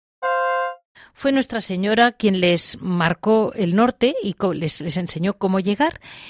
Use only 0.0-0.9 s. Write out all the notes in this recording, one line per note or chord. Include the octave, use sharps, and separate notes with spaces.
C5 F5